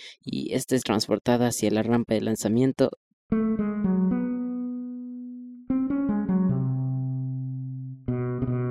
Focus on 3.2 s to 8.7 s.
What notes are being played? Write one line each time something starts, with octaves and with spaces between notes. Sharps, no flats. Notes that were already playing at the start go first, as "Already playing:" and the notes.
A3
G#3
F#3
B3
C4
C#4
G#3
F#3
C3
B2
C3
B2